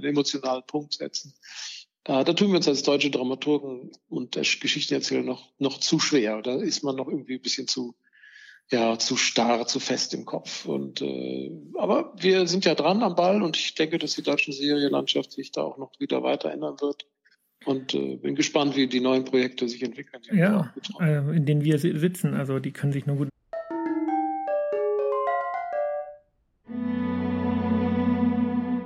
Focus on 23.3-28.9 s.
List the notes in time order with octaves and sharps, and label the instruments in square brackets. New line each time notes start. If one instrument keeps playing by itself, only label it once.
[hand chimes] E5
E4
D#4
G5
D5
G#4
C#5
C6
F5
F5
F#5
D5
[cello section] F#2 A3 B3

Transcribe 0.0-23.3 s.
emotionalen Punkt setzen. Äh, da tun wir uns als deutsche Dramaturgen und Geschichtenerzähler noch, noch zu schwer. Da ist man noch irgendwie ein bisschen zu, ja zu starr, zu fest im Kopf. Und äh, aber wir sind ja dran am Ball und ich denke, dass die deutsche Serienlandschaft sich da auch noch wieder weiter ändern wird. Und äh, bin gespannt, wie die neuen Projekte sich entwickeln. Ja, äh, in denen wir sitzen. Also die können sich nur gut.